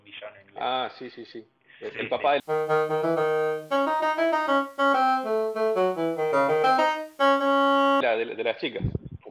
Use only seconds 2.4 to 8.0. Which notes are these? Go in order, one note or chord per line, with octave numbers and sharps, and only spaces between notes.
D#3
D#3
D#3
E3
D#3
C#4
D#4
D#4
E4
D#4
C#4
C#4
C4
A3
A3
F#3
E3
D#3
C#3
D#3
C4
D#4
C#4
C#4